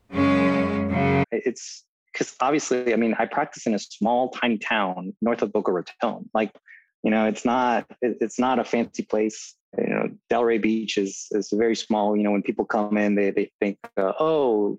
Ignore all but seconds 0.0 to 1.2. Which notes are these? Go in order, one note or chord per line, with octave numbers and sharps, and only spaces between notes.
F#2 C#3 G#3 C#4
F#2 C#3 F#3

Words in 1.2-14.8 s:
it's because obviously, I mean, I practice in a small, tiny town north of Boca Raton. Like, you know, it's not it's not a fancy place you know, Delray Beach is is very small. You know, when people come in, they they think, uh, "Oh,